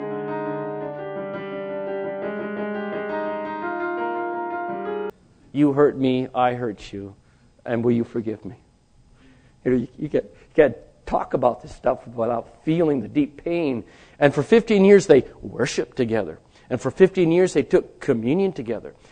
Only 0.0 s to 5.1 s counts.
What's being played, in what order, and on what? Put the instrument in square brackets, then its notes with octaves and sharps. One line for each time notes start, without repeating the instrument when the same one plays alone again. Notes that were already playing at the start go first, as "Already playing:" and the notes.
Already playing: [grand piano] D3 G#3 D#4 G#4
D3
D#4
D3
D3
D4
G4
G3
G3
D4
D4
G4
G3
G#3
G#3
G#3
G4
G#3
D#4
D#4
D#4
F4
F4
A#3
F4
A#3
F4
G3
G#4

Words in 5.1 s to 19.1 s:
You hurt me, I hurt you, and will you forgive me? You, know, you, you you get talk about this stuff without feeling the deep pain. And for 15 years, they worshiped together. And for 15 years, they took communion together.